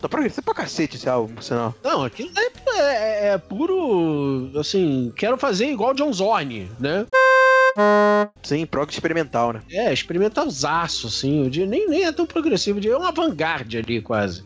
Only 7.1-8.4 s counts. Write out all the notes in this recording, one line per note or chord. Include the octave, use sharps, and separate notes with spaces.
C5
G#3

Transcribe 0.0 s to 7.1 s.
Tá progressivo pra cacete esse álbum, por sinal. Não, aquilo é, é- é puro, assim, quero fazer igual John Zorn, né?